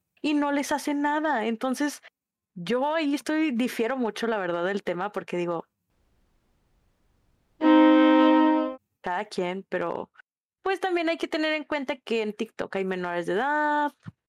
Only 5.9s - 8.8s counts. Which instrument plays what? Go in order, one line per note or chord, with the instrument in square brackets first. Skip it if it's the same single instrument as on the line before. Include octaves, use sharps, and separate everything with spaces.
[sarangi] C4 [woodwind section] D#4